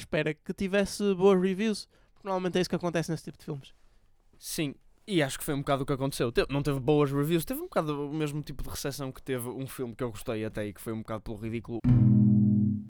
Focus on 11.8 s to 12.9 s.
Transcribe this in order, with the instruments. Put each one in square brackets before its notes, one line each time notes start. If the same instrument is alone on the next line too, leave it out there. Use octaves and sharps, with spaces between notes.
[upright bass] G#2 B2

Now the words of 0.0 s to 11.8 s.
espera que tivesse boas reviews. Porque normalmente é isso que acontece nesse tipo de filmes. Sim. E acho que foi um bocado o que aconteceu. Te- Não teve boas reviews, teve um bocado o mesmo tipo de recepção que teve um filme que eu gostei até e que foi um bocado pelo ridículo,